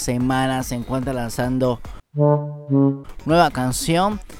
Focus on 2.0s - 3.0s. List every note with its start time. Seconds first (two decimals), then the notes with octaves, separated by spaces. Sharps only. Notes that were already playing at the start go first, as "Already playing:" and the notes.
2.15 D3
2.68 C#3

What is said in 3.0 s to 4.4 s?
nueva canción.